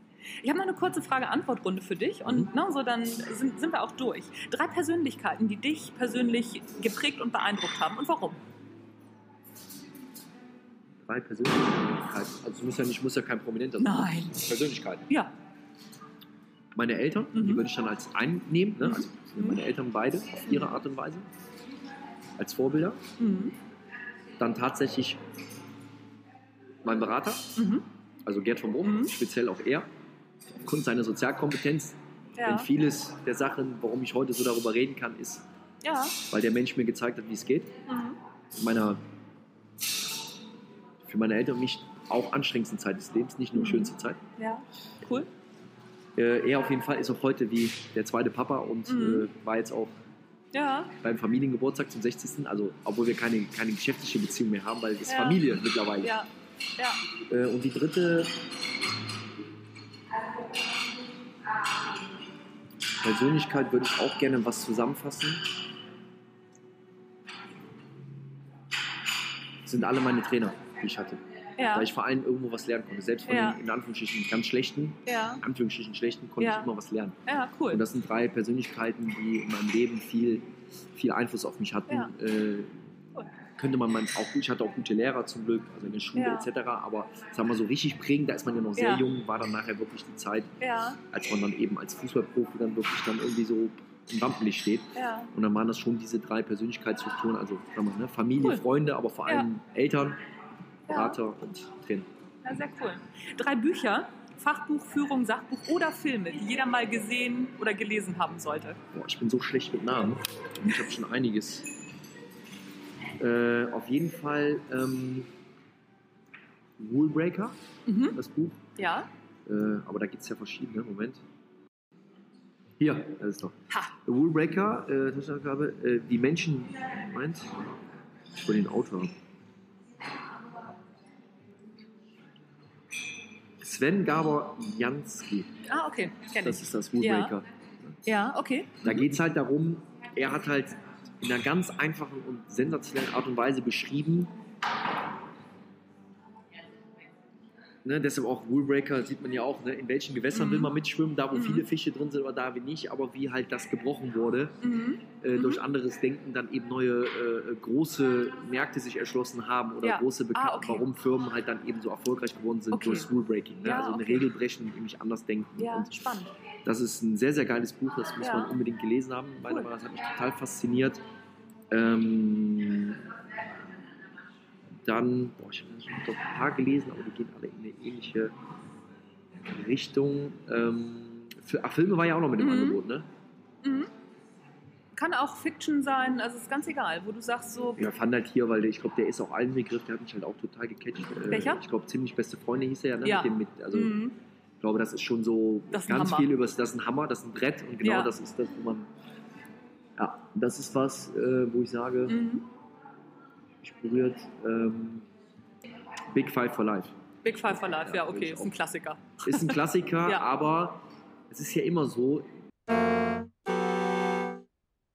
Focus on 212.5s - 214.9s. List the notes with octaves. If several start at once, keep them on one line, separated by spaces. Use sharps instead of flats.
F#2 F3 A3 A#3
F#3 B3 G4 A4